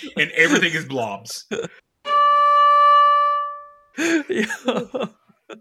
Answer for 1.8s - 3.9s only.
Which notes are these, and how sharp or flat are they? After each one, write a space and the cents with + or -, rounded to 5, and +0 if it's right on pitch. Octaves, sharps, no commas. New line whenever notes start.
D5 -15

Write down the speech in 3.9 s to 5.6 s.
Yeah.